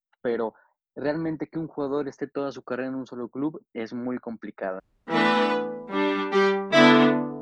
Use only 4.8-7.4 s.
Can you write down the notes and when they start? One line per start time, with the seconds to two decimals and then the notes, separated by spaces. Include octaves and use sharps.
5.10 E3 A3 B3 D4 B4
5.92 G3 D4
6.32 G3 G4
6.72 D3 B3 D4 E4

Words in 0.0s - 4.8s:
pero realmente que un jugador esté toda su carrera en un solo club es muy complicado.